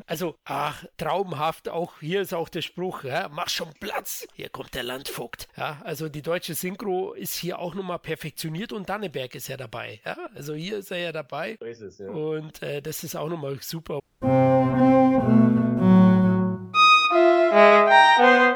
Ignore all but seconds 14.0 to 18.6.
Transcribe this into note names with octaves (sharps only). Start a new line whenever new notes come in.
C3 C4
C4
B2 A3
A2 F#3
D#6
F4 E5
G#3 E5
G5 A#5
B3 C5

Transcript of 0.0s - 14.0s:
Also, ach, traumhaft. Auch hier ist auch der Spruch, ja, mach schon Platz. Hier kommt der Landvogt. Ja, also die deutsche Synchro ist hier auch nochmal perfektioniert und Danneberg ist ja dabei. Ja, also hier ist er ja dabei. so ist es, ja. Und äh, das ist auch nochmal super.